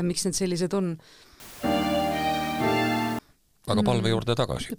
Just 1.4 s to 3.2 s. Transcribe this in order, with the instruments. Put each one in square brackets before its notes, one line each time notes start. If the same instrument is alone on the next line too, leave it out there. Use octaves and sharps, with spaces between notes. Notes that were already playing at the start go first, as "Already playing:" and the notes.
[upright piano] D#2 D#3 G3 D4 [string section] D5 F5
[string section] D#5 G5
[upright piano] A#2 A3 D#4 G4 [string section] F5 A5